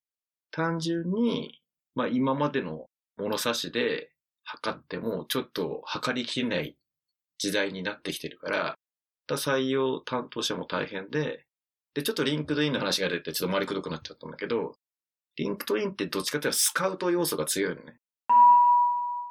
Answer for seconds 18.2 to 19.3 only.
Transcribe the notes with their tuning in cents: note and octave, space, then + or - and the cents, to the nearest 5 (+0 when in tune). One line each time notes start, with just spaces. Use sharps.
B5 -30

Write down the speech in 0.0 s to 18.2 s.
単純に、まあ今までの物差しで測ってもちょっと測りきれない時代になってきてるから、採用担当者も大変で、で、ちょっとリンクトインの話が出てちょっと回りくどくなっちゃったんだけど、リンクトインってどっちかっていうとスカウト要素が強いのね。